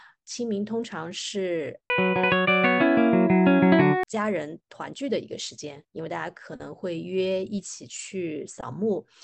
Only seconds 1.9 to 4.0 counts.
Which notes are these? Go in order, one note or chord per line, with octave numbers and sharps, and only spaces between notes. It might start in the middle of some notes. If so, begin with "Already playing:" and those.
Already playing: B4
F#3
F#3
B4
F#3 C#5
F#3 D5
B3 C#5
C#4 E4
A#3
F#3
F#3
C#4
F#3
E4
D3 F#4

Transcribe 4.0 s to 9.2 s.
家人团聚的一个时间，因为大家可能会约一起去扫墓，